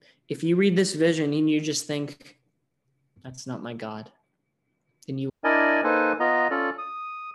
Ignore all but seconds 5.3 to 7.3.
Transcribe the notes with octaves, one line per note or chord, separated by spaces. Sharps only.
D4 E4 A#4 D5 D#5 G#5
A#3 D#4 A4 B4 C5 G#5
B3 F4 D#5 A#5
C#4 F4 A4 D5
D#6